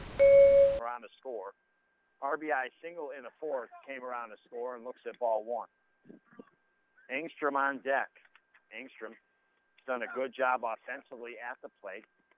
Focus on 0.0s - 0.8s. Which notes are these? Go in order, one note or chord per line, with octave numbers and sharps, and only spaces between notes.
C#5